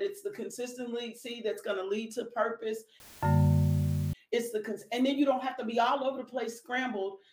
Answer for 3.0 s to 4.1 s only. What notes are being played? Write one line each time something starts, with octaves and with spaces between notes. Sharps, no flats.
F#2 D3 G3 A#3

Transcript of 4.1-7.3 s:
It's the cons- and then you don't have to be all over the place scrambled